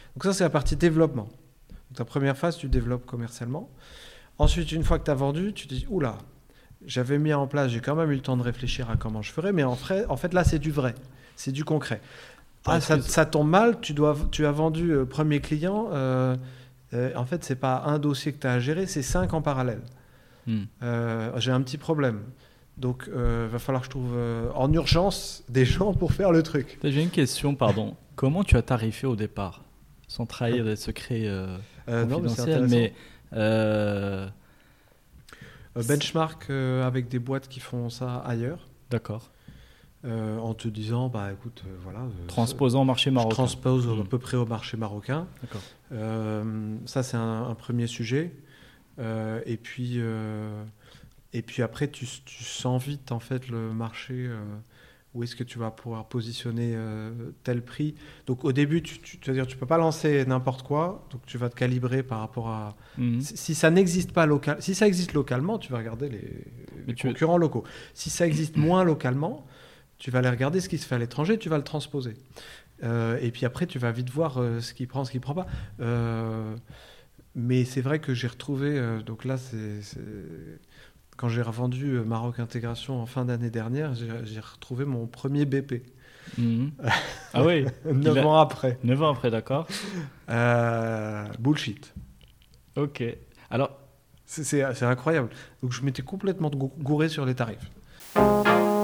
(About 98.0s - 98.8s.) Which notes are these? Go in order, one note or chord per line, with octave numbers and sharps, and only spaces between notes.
C2 C3 F3 G#3
A#2 F3 G#3 A#3 F4 G#4